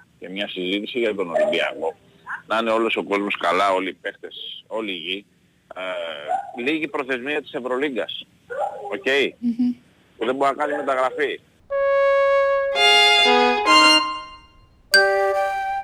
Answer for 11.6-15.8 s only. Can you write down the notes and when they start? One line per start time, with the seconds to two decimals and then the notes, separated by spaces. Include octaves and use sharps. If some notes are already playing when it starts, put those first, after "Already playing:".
11.73 C#5
12.75 G#4 F5
13.25 B3 G#4
13.67 D#4 C6 F6
14.94 G4 D5 G6
15.35 G5